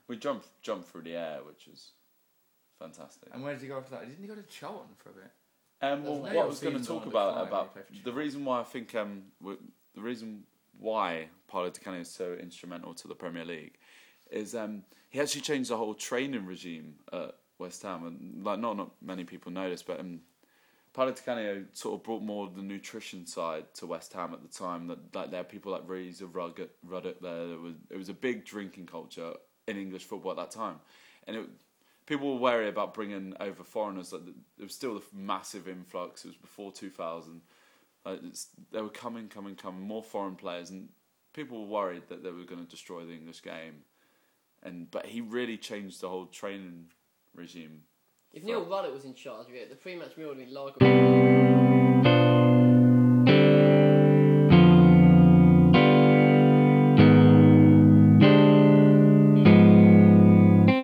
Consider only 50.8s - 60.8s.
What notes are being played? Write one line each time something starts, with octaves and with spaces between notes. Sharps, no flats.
C3 G3 B3
B2 B3 D4 F4 C5
D3 G3 C4
F2 D3 F3 B3 F4
D3 G3 B3 F4
G#2 D#3 G#3 B3
D3 G#3 D4 G4 C5
G#2 F3 G#3 B3
C4